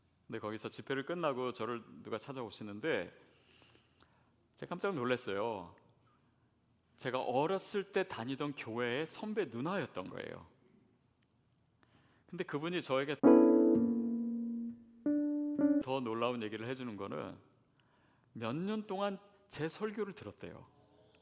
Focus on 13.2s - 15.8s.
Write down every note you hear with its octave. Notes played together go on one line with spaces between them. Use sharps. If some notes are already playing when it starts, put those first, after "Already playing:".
B3 C#4 D4 E4 A4 B4
A#3
D4
C#4 D4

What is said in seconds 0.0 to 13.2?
근데 거기서 집회를 끝나고 저를 누가 찾아오시는데 제가 깜짝 놀랐어요. 제가 어렸을 때 다니던 교회의 선배 누나였던 거예요. 근데 그분이 저에게